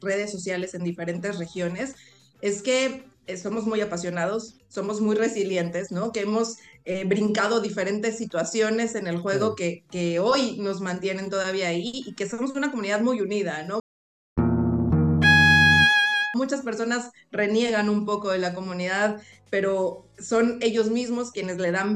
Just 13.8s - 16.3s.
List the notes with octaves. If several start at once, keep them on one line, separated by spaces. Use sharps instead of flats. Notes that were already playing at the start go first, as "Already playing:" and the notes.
E2 A#2
F2 D#3 A#3
G#5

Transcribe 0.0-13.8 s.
redes sociales en diferentes regiones, es que somos muy apasionados, somos muy resilientes, ¿no? Que hemos eh, brincado diferentes situaciones en el juego que, que, hoy nos mantienen todavía ahí y que somos una comunidad muy unida, ¿no?